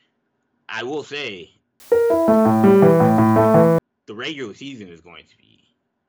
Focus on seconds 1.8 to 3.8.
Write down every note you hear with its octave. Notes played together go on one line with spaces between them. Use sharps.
A#4
E4
A3
A2
G3
E3
A2
A2
A3
E3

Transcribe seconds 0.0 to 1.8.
I will say